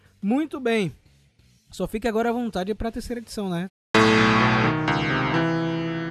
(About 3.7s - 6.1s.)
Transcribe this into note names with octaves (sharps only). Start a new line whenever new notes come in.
B1 A2 A3
B1
B2
D#3
C#2
C3
E3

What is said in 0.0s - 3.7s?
muito bem. Só fique agora à vontade para a terceira edição, né?